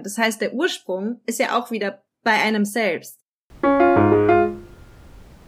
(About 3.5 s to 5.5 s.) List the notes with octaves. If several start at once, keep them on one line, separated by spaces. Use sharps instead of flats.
C#4
F4
G#2
G#3
F4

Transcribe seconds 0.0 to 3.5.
Das heißt, der Ursprung ist ja auch wieder bei einem selbst.